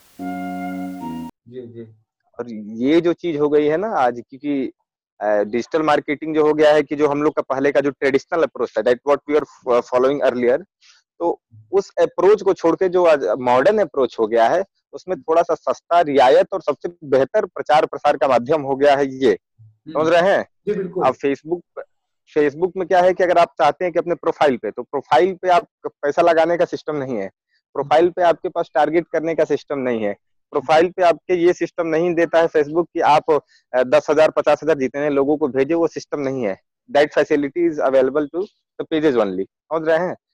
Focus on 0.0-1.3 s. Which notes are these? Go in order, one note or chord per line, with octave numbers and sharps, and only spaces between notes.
F#2 F5
E2 A#5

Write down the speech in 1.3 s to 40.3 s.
जी जी। और ये जो चीज़ हो गई है ना आज क्योंकि डिजिटल मार्केटिंग जो हो गया है कि जो हम लोग का पहले का जो ट्रेडिशनल अप्रोच था that what we are following earlier तो उस अप्रोच को छोड़ के जो आज मॉडर्न अप्रोच हो गया है उसमें थोड़ा सा सस्ता रियायत और सबसे बेहतर प्रचार प्रसार का माध्यम हो गया है ये। समझ रहे हैं? अब फेसबुक फेसबुक में क्या है कि अगर आप चाहते हैं कि अपने प्रोफ़ाइल पे तो प्रोफ़ाइल पे आप पैसा लगाने का सिस्टम नहीं है। प्रोफ़ाइल पे आपके पास टारगेट करने का सिस्टम नहीं है। प्रोफ़ाइल पे आपके ये सिस्टम नहीं देता है फेसबुक कि आप दस हज़ार पचास हज़ार जितने लोगों को भेजे वो सिस्टम नहीं है। That facility is available to the pages only समझ रहे हैं?